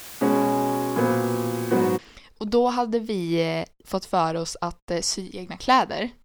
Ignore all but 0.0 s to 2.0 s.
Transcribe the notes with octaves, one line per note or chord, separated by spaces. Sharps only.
B2 G#3 C#4 F#4
A#2 F3 B3 F#4
G#2 F#3 B3 F#4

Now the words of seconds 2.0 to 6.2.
Och då hade vi eh, fått för oss att eh, sy egna kläder.